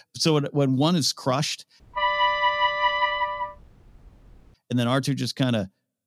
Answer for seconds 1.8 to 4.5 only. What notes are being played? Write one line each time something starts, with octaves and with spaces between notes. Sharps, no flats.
D5 B5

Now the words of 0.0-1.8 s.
So when, when one is crushed